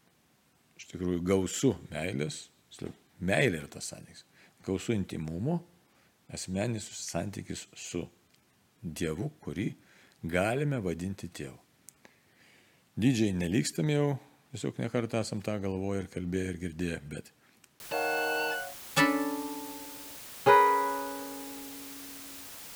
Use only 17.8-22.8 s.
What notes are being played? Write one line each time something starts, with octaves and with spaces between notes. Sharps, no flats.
D#3 C#5 F5 F#5 A5 F#6
C#4 D4 A4 D5 B5
C#4 G#4 A#4 B4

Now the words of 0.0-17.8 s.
iš tikrųjų gausu meilės, meilė yra tas santykis gausų intimumo, asmenis santykis su Dievu, kurį galime vadinti tėvu. Didžiai nelikstam jau, tiesiog nekartą esam tą galvoję ir kalbėję ir girdėję, bet